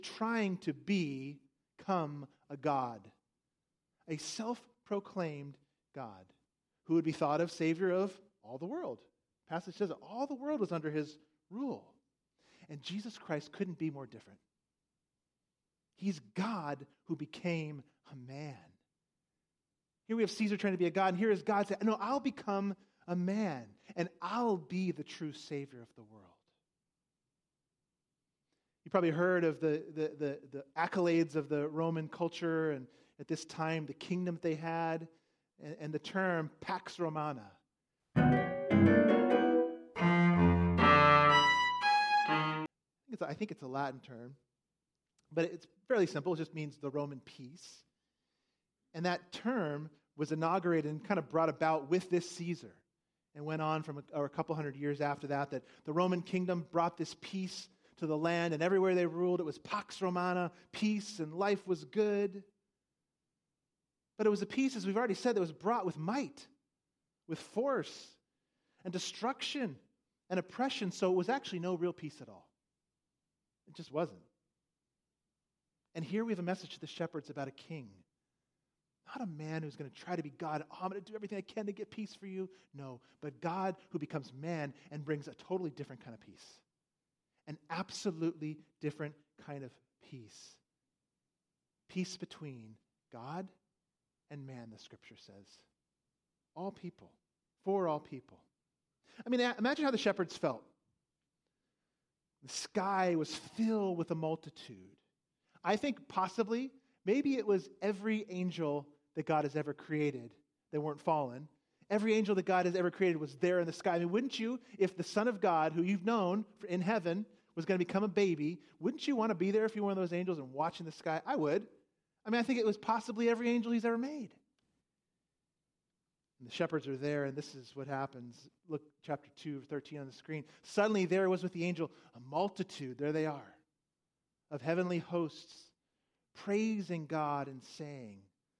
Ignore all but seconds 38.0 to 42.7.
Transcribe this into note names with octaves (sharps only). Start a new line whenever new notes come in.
D2 F3 B3 D#5 F#5
G4 C#5
G2 C3 E3 G#3 E4
A3 A#3 D4
B3 F4 F#4 A#4 C#5
B3 D#4 E4 G4 B4 F#5
F3
F2
D3
B5
G#5
D#3